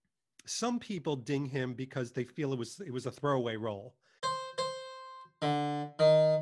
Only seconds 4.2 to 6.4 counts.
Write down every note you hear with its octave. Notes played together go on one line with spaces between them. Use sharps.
C5
C5
D3
D#3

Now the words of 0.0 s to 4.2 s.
some people ding him because they feel it was it was a throwaway role.